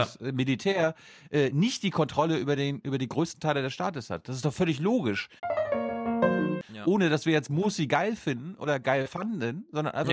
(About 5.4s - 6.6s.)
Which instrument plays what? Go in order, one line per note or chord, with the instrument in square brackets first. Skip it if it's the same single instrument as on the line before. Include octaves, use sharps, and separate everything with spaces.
[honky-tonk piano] F5
E5
D#5
D5
[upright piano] A#3 [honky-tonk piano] C#5
[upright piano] A#3
A#3
[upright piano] F#3 [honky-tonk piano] C5
[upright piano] D#3